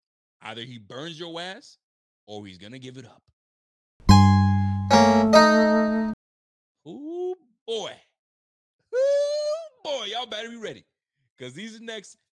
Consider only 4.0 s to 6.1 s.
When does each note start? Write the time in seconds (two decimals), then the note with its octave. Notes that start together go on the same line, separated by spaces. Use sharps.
4.09 G2 G#5 C6
4.91 A3 A#3 C#4
5.33 D#4 D#5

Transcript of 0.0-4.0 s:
either he burns your ass or he's gonna give it up.